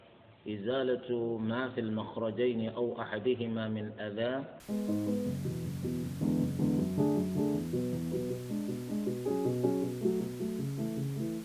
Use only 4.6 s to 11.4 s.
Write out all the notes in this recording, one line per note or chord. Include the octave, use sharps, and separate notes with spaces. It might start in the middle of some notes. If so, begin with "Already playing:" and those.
G#3 B3
G#2
G#3 B3
F#1
E2 B2
F#1
E2 B2
F#1
E2 D3 G#3 B3
F#1
E2 D3 G#3 B3
F#2
D3 A3 D4 G#4
F#2
D3 A3 D4 G#4
E2
B2 F#3 B3
E2
B2 F#3 B3
B2
G#3 D4
B2
G#3 D4
B2
F#3 C#4 G#4
B2
F#3 C#4 G#4
B2
F#3 A3
B2
F#3 A3
C#3
E3 A3
C#3
E3 A3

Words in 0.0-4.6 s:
إزالة ما في المخرجين أو أحدهما من أذى